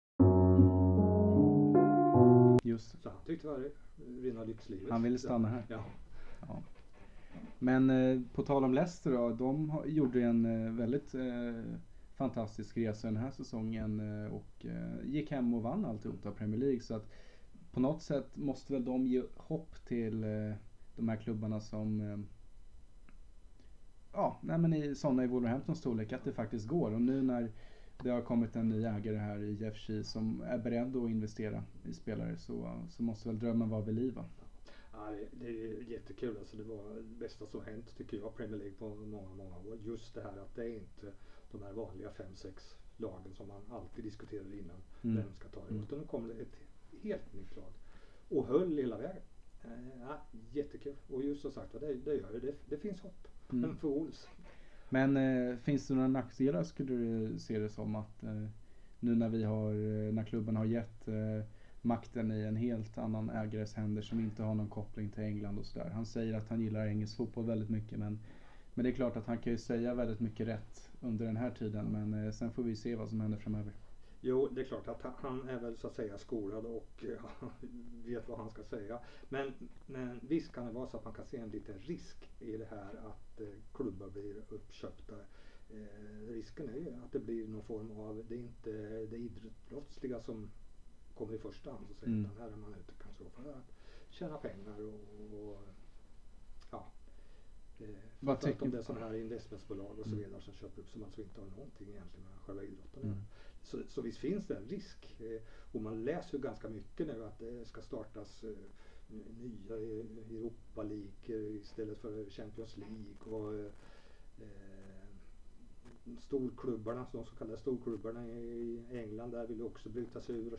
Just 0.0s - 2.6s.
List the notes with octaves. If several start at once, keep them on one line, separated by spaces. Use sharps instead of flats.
F#2
F#2
G#3
D3
F4
B2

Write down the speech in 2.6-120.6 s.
just Så han tyckte det var rena lyxlivet. Han ville stanna här. Ja. Ja. Men eh, på tal om Leicester då, de gjorde en eh, väldigt eh, fantastisk resa den här säsongen och gick hem och vann alltihop av Premier League. Så att på något sätt måste väl de ge hopp till eh, de här klubbarna som eh, Ja, nej men i sådana i Wolverhamptons storlek att det faktiskt går. Och nu när det har kommit en ny ägare här i Jeff Shee som är beredd att investera i spelare så, så måste väl drömmen vara vid liv? Ja, det, är jättekul. Alltså, det var det bästa som hänt tycker jag Premier League på många, många år. Just det här att det är inte de här vanliga 5-6 lagen som man alltid diskuterade innan. Mm. Vem ska ta det? Utan nu kom det ett helt nytt lag. Och höll hela vägen. Eh, ja, jättekul. Och just som sagt det, det gör det. det. Finns hopp. Mm. Men för Wolves. Men eh, finns det några nackdelar skulle du se det som att eh, nu när vi har, eh, när klubben har gett eh, makten i en helt annan ägares händer som inte har någon koppling till England och sådär. Han säger att han gillar engelsk fotboll väldigt mycket men, men det är klart att han kan ju säga väldigt mycket rätt under den här tiden men eh, sen får vi se vad som händer framöver. Jo, det är klart att han- är väl så att säga skolad och eh, vet vad han ska säga. Men, men visst kan det vara så att man kan se en liten risk i det här att eh, klubbar blir uppköpta. Eh, risken är ju att det blir någon form av, det är inte det idrottsliga som kommer i första hand. Så att säga, Mm. Utan här är man ute kanske för att tjäna pengar och, och ja. Eh, Vad framförallt om det är sådana här investmentbolag och så Mm. vidare som köper upp som alltså inte har någonting egentligen med själva idrotten Mm. Så, så visst finns det en risk. Eh, och man läser ju ganska mycket nu att det ska startas eh, nya Europa League istället för Champions League. Och, eh, storklubbarna, de så kallade storklubbarna i England där vill ju också bryta sig ur och